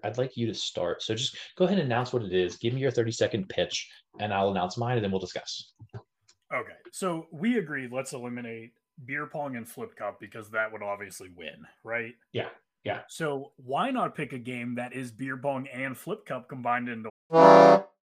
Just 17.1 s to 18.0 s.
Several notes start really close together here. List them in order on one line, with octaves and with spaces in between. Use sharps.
E3 C#3 F#3 G3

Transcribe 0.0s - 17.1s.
I'd like you to start. So just go ahead and announce what it is. Give me your 30 second pitch, and I'll announce mine, and then we'll discuss. Okay. So we agreed let's eliminate beer pong and flip cup because that would obviously win, right? Yeah. Yeah. So why not pick a game that is beer pong and flip cup combined into